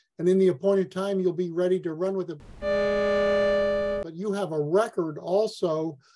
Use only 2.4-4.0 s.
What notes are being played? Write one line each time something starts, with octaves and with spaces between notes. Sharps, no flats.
G#3 D5